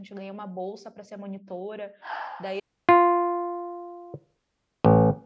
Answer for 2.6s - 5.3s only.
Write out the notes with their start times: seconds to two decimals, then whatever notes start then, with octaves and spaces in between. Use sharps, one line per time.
2.89 F4
4.84 A1